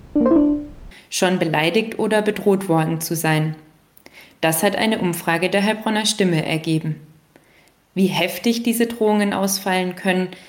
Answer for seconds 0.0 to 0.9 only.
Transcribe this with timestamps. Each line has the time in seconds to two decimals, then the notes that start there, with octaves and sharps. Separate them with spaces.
0.16 D4
0.21 A#3
0.26 C5
0.31 E4
0.36 D4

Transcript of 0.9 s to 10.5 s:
schon beleidigt oder bedroht worden zu sein. Das hat eine Umfrage der Heilbronner Stimme ergeben. Wie heftig diese Drohungen ausfallen können,